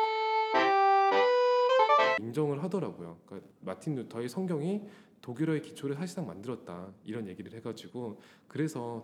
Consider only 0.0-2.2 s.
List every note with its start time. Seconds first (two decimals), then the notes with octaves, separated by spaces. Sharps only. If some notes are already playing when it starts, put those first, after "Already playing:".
Already playing: A4
0.54 C4 E4 G4
1.11 D4 G4 B4
1.69 C5
1.79 A4
1.89 D5
1.99 A4 C5 E5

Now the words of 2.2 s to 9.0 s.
인정을 하더라고요. 그러니까 마틴 루터의 성경이 독일어의 기초를 사실상 만들었다 이런 얘기를 해가지고 그래서